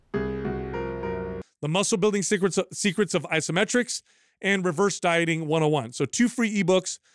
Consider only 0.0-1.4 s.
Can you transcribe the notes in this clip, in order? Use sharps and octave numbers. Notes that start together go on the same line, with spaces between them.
C2 G#4
C2 F#4
F3 A#4
F#2 A#4